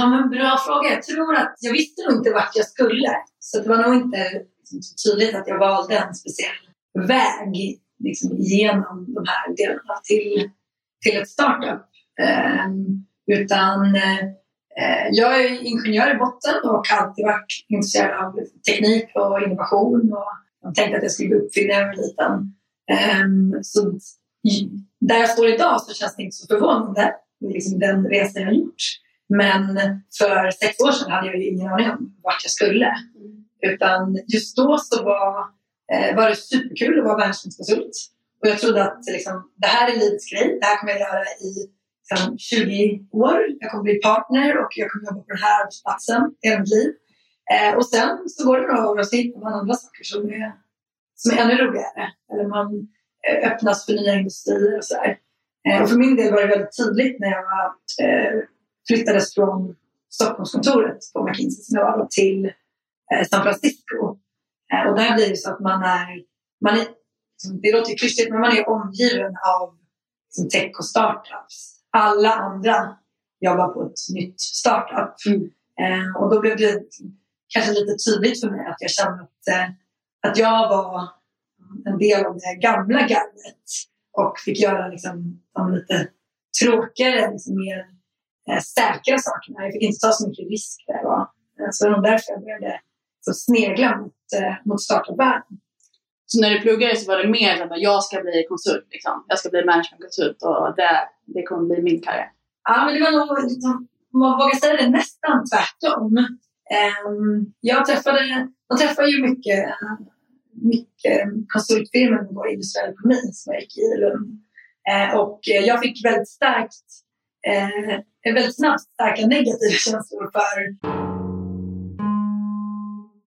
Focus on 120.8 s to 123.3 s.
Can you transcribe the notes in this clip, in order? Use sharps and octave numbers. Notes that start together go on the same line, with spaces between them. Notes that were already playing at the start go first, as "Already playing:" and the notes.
F#2 E3 D#4 G#4 A4 A5
G#3